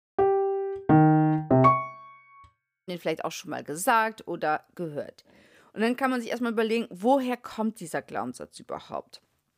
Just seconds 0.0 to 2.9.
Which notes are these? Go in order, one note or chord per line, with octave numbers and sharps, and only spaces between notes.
G4
D#3
C3
C#6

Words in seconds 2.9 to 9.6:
den vielleicht auch schon mal gesagt oder gehört. Und dann kann man sich erstmal überlegen, woher kommt dieser Glaubenssatz überhaupt?